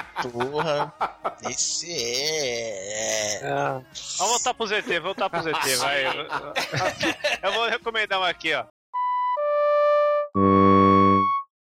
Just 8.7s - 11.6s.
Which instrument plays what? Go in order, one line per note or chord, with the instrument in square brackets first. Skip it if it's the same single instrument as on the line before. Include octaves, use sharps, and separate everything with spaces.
[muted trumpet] B5
D5
[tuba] G2 [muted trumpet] C#6